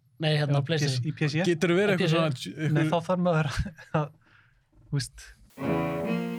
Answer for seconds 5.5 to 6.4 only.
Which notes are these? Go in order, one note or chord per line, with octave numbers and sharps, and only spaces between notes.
E2 C#3
F3 A#3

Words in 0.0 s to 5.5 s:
nei hérna Já, PlayStation í PC Getur þú verið Að eitthvað svona... Nei, þá þarf maður að þú veist,